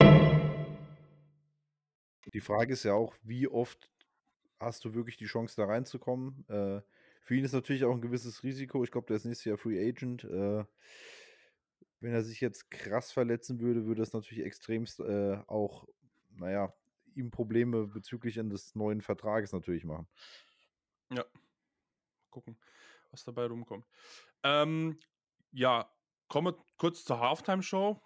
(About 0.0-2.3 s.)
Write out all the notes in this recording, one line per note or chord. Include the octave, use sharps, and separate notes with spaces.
D2 G2 D3 D#3 F3 E5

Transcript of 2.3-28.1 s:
Die Frage ist ja auch, wie oft hast du wirklich die Chance, da reinzukommen? Äh, für ihn ist natürlich auch ein gewisses Risiko. Ich glaube, der ist nächstes Jahr Free Agent. Äh, wenn er sich jetzt krass verletzen würde, würde das natürlich extremst äh, auch, naja, ihm Probleme bezüglich des neuen Vertrages natürlich machen. Ja. Gucken, was dabei rumkommt. Ähm, ja, kommen wir kurz zur Halftime-Show.